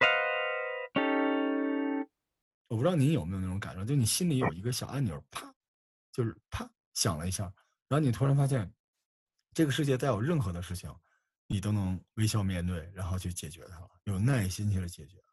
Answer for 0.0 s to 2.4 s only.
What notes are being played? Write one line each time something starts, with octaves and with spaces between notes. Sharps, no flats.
B4 C5 D#5 F5 F#5
C#4 D#4 G4 A4